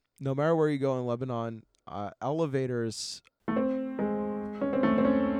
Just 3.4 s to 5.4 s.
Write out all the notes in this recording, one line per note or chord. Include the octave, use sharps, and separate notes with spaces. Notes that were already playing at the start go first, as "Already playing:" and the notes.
A3
C4
G#3
C#4
C4
A3
C4
C#4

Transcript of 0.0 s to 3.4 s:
no matter where you go in Lebanon, uh, elevators